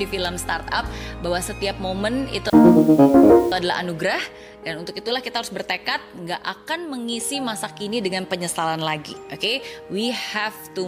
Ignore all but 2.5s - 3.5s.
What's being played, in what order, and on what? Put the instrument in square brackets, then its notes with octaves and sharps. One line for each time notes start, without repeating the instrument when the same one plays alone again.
[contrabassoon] D#3 [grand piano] A#3 D#4
[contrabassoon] F3
D#3
D#3
C#3
[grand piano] C#4 F4
[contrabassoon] G#2
[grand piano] F4 A#4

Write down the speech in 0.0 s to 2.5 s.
film Startup bahwa setiap momen itu